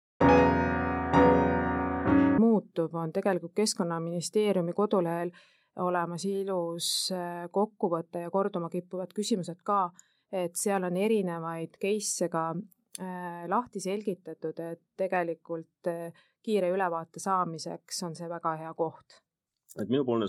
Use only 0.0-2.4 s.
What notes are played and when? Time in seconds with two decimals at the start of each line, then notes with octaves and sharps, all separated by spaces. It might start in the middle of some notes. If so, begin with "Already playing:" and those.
0.20 E2 C#3 F#3 B3 A#5
0.29 G#5
0.38 A#5
1.13 E2 C#3 F#3 B3 A#5
2.05 G#2 F#3 C#4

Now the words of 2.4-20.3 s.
muutub, on tegelikult Keskkonnaministeeriumi kodulehel olemas ilus äh, kokkuvõte ja korduma kippuvad küsimused ka, et seal on erinevaid case'e ka äh, lahti selgitatud, et tegelikult äh, kiire ülevaate saamiseks on see väga hea koht et minupoolne